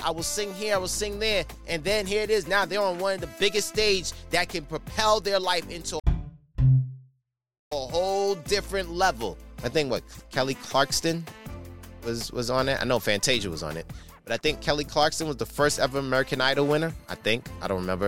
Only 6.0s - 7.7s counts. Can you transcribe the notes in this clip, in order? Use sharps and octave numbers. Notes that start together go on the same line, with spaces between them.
D3
C3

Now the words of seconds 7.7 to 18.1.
whole different level. I think what Kelly Clarkson was was on it. I know Fantasia was on it. But I think Kelly Clarkson was the first ever American Idol winner. I think. I don't remember.